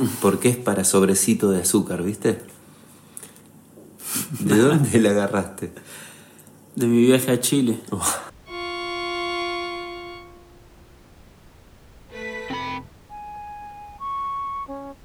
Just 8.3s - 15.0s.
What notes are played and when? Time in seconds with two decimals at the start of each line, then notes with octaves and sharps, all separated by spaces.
8.50 F4 C#6
12.10 A3 B4 B6
12.51 F1 C4 B5
13.10 G#5
13.99 C#6
14.68 C#4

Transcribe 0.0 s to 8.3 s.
Porque es para sobrecito de azúcar, ¿viste? ¿De dónde la agarraste? De mi viaje a Chile.